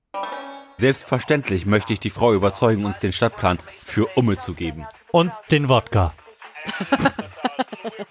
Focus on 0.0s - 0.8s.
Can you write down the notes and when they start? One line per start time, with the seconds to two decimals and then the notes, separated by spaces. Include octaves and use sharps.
0.14 G3
0.23 A3
0.32 C#4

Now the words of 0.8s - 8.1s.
Selbstverständlich möchte ich die Frau überzeugen, uns den Stadtplan für Umme zu geben. Und den Wodka.